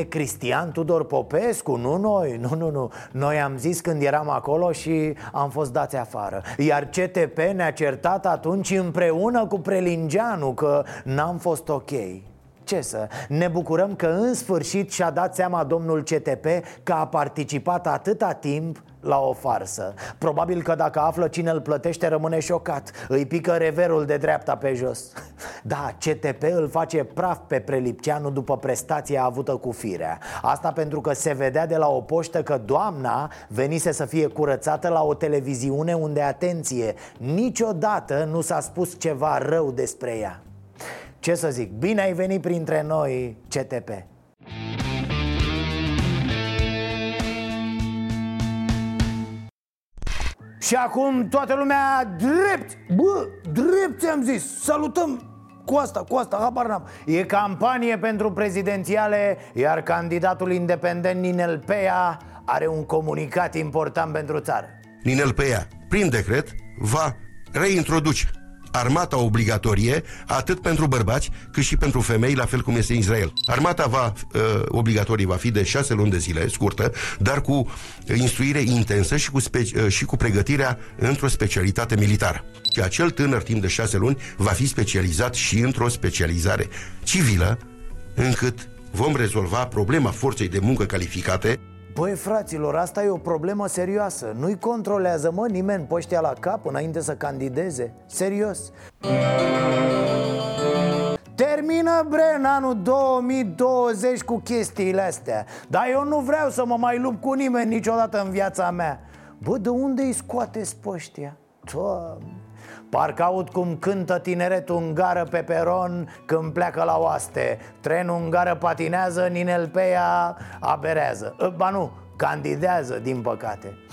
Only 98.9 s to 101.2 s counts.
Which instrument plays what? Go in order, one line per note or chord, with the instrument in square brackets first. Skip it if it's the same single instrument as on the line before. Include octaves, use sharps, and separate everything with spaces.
[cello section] C3 D#3 [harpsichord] G3
[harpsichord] C4
F4
C4
C4
G3
A3
A3
A3
[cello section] D3 F3 [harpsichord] A4
[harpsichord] A3
A3